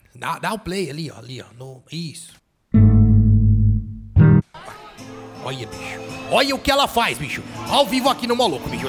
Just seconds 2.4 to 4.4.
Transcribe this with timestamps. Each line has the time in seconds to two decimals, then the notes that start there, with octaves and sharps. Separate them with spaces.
2.74 G1 G#2 A3
4.16 F#2 A#2 D#3 G3